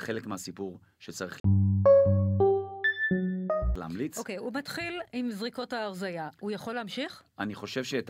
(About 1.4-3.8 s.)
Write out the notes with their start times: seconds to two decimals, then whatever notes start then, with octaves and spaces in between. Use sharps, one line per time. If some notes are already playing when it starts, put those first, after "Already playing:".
1.44 G2
1.86 C#5
2.06 G2
2.40 G4
2.84 A6
3.11 F#3
3.50 D#5
3.62 A#1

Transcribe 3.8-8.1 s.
להמליץ. אוקיי, הוא מתחיל עם זריקות ההרזייה. הוא יכול להמשיך? אני חושב שאת